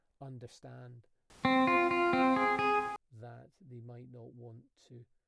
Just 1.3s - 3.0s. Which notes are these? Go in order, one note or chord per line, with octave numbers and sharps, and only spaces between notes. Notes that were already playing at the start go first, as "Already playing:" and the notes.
C4
F4
F4
C4
G#4
G#4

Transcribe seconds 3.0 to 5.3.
that they might not want to